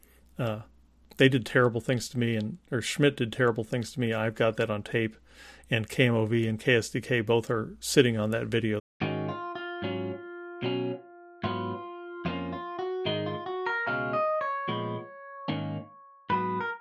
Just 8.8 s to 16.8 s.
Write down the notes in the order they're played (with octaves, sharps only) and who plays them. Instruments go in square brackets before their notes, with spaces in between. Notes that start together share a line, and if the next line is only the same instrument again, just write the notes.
[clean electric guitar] G#2 D#3 G#3 C#4 F#4
F4
F4
G#2 F#3 C#4
B2 F#3 C#4
G#2 F#3 B3 F4
F2 F3 A#3 C#4 F4
F4
F#4
G#2 D#3 G#3 D#4
F4
F#4
A#4
C#2 B2 G#3 C#4 F5
D#5
C#5
A#2 F3 G#3 B3
G#2 D#3 A#3 C#4
G#2 F#3 B3 B4
A#4